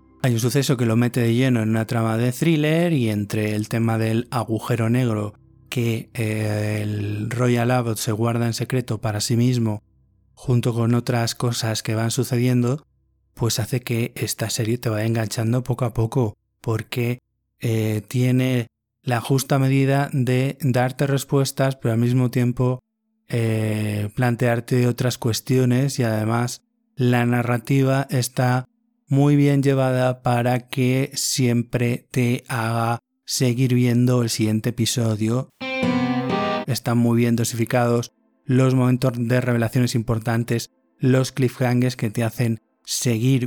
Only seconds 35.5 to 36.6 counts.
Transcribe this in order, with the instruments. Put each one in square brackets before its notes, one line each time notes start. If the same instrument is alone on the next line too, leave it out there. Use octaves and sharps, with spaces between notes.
[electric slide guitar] C4
[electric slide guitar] C3 [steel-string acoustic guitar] B3
[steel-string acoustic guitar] G#3 [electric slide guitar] B3 D#4 [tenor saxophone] G4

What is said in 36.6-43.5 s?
Están muy bien dosificados los momentos de revelaciones importantes, los cliffhangers que te hacen seguir